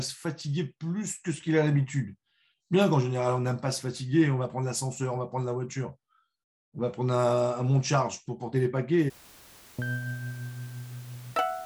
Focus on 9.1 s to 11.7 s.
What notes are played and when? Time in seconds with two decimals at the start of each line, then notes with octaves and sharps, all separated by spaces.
9.79 B2 G6
11.36 E5 F#5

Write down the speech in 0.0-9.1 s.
se fatiguer plus que ce qu'il a l'habitude. bien qu'en général, on n'aime pas se fatiguer, on va prendre l'ascenseur, on va prendre la voiture, on va prendre un, un monte-charge pour porter les paquets,